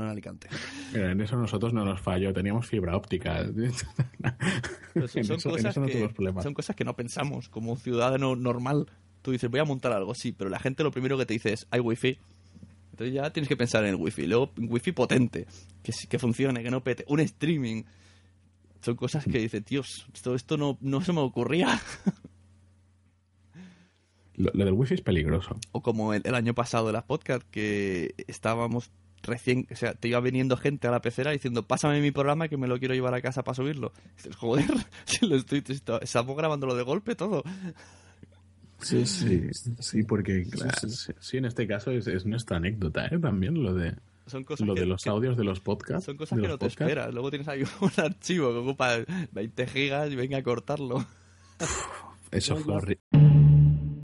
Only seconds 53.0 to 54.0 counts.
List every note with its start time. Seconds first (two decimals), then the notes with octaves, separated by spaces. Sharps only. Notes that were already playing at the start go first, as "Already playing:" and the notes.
53.14 D1 D3 C#4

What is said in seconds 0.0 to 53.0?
en Alicante. Mira, en eso nosotros no nos falló, teníamos fibra óptica. Son, eso- cosas no que, tuvimos problemas. son cosas que no pensamos como un ciudadano normal. Tú dices, voy a montar algo, sí, pero la gente lo primero que te dice es, hay wifi. Entonces ya tienes que pensar en el wifi. Luego, un wifi potente, que, sí- que funcione, que no pete. Un streaming. Son cosas que dices, Dios, esto, esto no, no se me ocurría. Lo, lo del wifi es peligroso. O como el, el año pasado de las podcasts, que estábamos recién, o sea, te iba viniendo gente a la pecera diciendo, pásame mi programa que me lo quiero llevar a casa para subirlo. Y dices, joder, si lo estoy, esto- estamos grabándolo de golpe todo. Sí, sí, sí, porque claro, sí, sí, en este caso es, es nuestra anécdota, ¿eh? También lo de Son cosas lo que- de los que- audios de los podcasts. Son cosas de que los no te podcasts. esperas. Luego tienes ahí un archivo que ocupa 20 gigas y venga a cortarlo. Eso fue, horri-